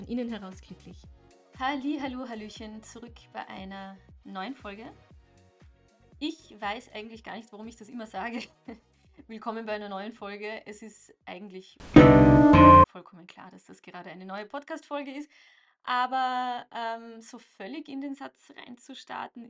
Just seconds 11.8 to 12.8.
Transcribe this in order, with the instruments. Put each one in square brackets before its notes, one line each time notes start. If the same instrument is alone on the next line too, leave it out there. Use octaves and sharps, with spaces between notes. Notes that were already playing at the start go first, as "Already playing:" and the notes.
[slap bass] C2 B2 D3 [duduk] D4 [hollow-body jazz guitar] D#4 B4 E5
[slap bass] F2 D3 [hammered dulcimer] C5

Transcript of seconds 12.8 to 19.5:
vollkommen klar, dass das gerade eine neue Podcast-Folge ist. Aber ähm, so völlig in den Satz reinzustarten,